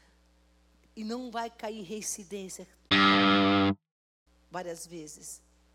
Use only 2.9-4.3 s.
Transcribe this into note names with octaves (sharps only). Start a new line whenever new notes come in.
G2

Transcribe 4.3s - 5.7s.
várias vezes.